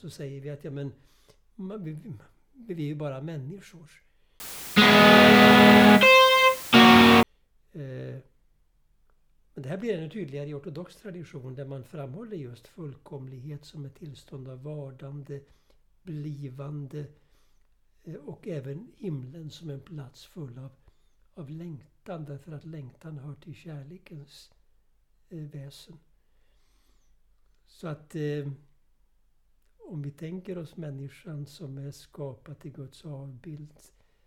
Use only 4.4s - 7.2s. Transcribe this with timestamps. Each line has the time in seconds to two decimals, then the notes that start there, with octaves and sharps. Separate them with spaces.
4.77 G#3 B3
6.03 C5
6.75 A#3 F#4